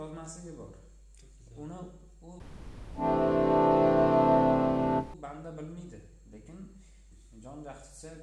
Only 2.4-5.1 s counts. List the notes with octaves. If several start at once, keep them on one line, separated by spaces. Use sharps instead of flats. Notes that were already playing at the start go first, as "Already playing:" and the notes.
C3 E3 A3 C4 D4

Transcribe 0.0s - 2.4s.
yozmasligi bor uni u